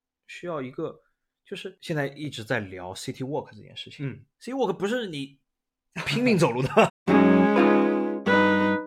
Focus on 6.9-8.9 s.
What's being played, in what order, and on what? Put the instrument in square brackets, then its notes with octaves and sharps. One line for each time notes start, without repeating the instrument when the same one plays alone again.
[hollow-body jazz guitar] F#2 F#3 D#4 [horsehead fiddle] G#3 C#4
[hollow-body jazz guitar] D#4 F4 B4
[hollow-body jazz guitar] G2 [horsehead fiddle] D#4 B4